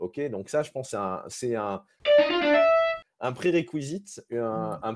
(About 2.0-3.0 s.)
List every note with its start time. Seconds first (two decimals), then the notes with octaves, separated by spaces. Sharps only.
2.06 D5
2.18 D#4
2.30 F4
2.42 D4
2.54 E5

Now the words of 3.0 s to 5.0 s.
un prérequisite, un, mm.